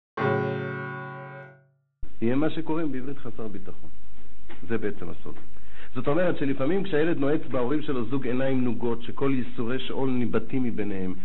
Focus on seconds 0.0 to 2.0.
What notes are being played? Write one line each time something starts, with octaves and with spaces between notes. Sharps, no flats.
A2 C#3 F#3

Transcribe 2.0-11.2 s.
יהיה מה שקוראים בעברית חסר ביטחון. זה בעצם הסוד. זאת אומרת שלפעמים כשהילד נועץ בהורים שלו זוג עיניים נוגות, שכל ייסורי שאול ניבטים מביניהם,